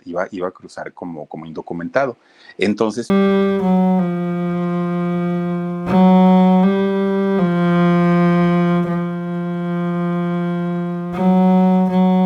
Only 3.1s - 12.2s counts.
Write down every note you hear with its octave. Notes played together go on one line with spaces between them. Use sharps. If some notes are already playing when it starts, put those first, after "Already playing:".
Already playing: G3
F#3
F3
F#3
G3
F3
F3
F#3
F#3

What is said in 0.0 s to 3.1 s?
iba, iba a cruzar como, como indocumentado. Entonces,